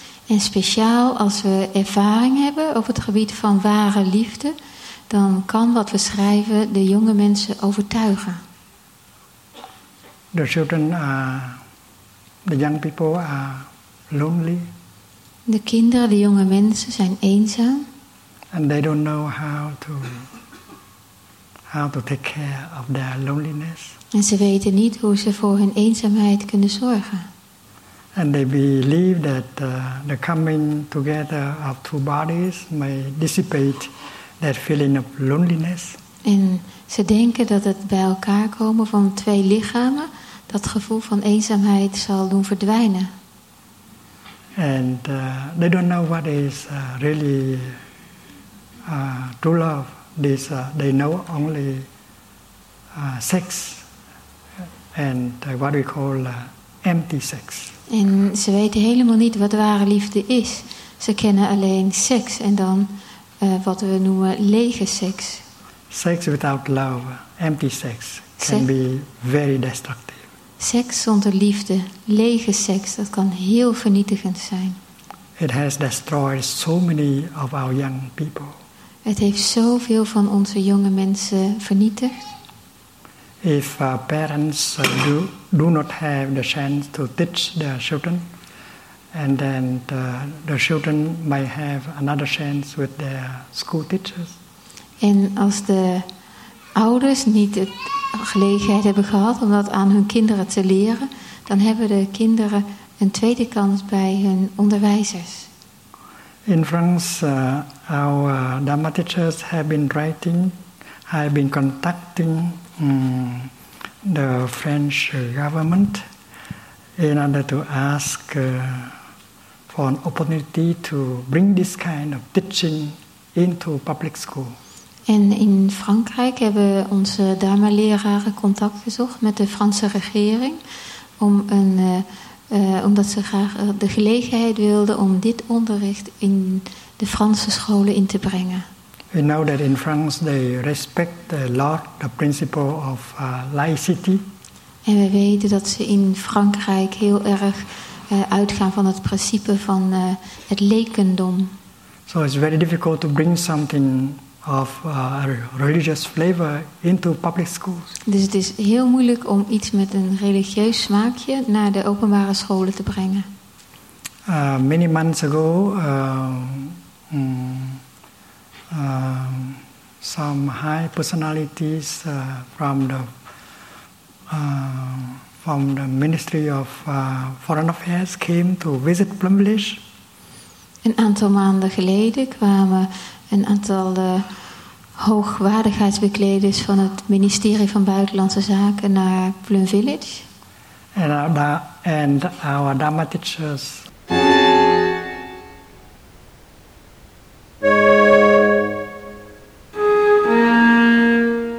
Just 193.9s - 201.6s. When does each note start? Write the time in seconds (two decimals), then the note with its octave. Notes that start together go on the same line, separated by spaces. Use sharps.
194.10 F2 C#4 F#4 G#4 A5
197.63 G#2 C#5
199.76 G#4
200.27 A#3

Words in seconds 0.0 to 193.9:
En speciaal als we ervaring hebben op het gebied van ware liefde, dan kan wat we schrijven de jonge mensen overtuigen. The children are, the young people are lonely, De kinderen, de jonge mensen zijn eenzaam and they don't know how to how to take care of their loneliness. En ze weten niet hoe ze voor hun eenzaamheid kunnen zorgen. And they believe that uh, the coming together of two bodies may dissipate that feeling of loneliness. En ze denken dat het bij elkaar komen van twee lichamen dat gevoel van eenzaamheid zal doen verdwijnen. And uh, they don't know what is uh, really uh, true love. This, uh, they know only uh, sex and what we call uh, empty sex. En ze weten helemaal niet wat ware liefde is. Ze kennen alleen seks en dan eh, wat we noemen lege seks. Sex without love, empty sex, can be very destructive. Seks zonder liefde, lege seks, dat kan heel vernietigend zijn. It has destroyed so many of our young people. Het heeft zoveel van onze jonge mensen vernietigd. If uh, parents uh, do, do not have the chance to teach their children, and then the, the children may have another chance with their school teachers, En als de ouders niet de gelegenheid hebben gehad om dat aan hun kinderen te leren, dan hebben de kinderen een tweede kans bij hun onderwijzers. In France, uh, our uh, Dharma teachers have been writing, have been contacting um, the French government in order to ask uh, for an opportunity to bring this kind of teaching into public school. En in Frankrijk hebben onze Dharma-leraren contact gezocht met de Franse regering. Om een, eh, eh, omdat ze graag eh, de gelegenheid wilden om dit onderricht in de Franse scholen in te brengen. We know that in France they respect a lot the principle of uh, laicity, En we weten dat ze in Frankrijk heel erg eh, uitgaan van het principe van eh, het lekendom. so it's very difficult to bring something of uh, a religious flavor into public schools. Dus het is heel moeilijk om iets met een religieus smaakje naar de openbare scholen te brengen. Uh, many months ago, uh, mm, some high personalities uh, from the uh, from the Ministry of uh, Foreign Affairs came to visit Plum Village, Een aantal maanden geleden kwamen een aantal eh, hoogwaardigheidsbekleders van het ministerie van Buitenlandse Zaken naar Plum Village. and our, and our Dharma teachers